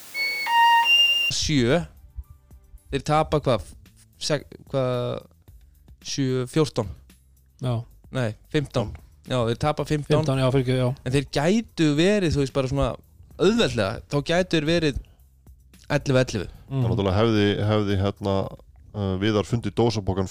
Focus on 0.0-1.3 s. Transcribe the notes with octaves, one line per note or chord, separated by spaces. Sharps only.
C#7
A#5
F7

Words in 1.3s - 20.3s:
sjö þeir tapa hvað hvað sjö, 14 já, nei, 15 já, þeir tapa 15, 15, já, fyrir ekki, já. En þeir gætu verið þú veist bara svona auðveldlega þá gætu verið 11-11 Það mm. náttúrulega hefði, hefði hérna uh, Viðar fundið dósapókan